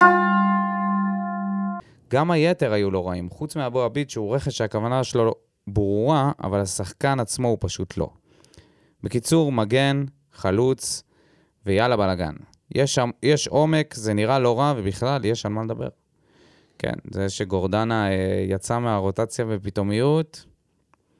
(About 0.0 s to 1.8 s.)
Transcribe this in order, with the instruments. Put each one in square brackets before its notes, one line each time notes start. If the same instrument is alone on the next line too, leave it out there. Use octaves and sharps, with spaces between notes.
[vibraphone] G3 [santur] F4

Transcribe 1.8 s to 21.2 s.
גם היתר היו לא רעים, חוץ מאבו עביד שהוא רכש שהכוונה שלו ברורה, אבל השחקן עצמו הוא פשוט לא. בקיצור, מגן, חלוץ ויאללה בלאגן. יש, יש עומק, זה נראה לא רע, ובכלל, יש על מה לדבר. כן, זה שגורדנה אה, יצא מהרוטציה בפתאומיות,